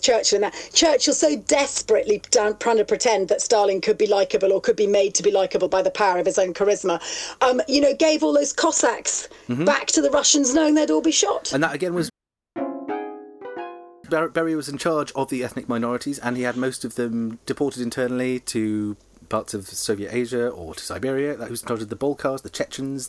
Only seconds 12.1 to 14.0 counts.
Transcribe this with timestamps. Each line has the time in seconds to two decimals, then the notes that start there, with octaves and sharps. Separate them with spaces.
12.56 C4 C#4 E4 F4
12.88 D#4 G#4 F#5 G5
13.41 G4 B4
13.57 F4 G#5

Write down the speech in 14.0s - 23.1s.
Ber- Beria was in charge of the ethnic minorities, and he had most of them deported internally to parts of Soviet Asia or to Siberia. That was in the Balkars, the Chechens,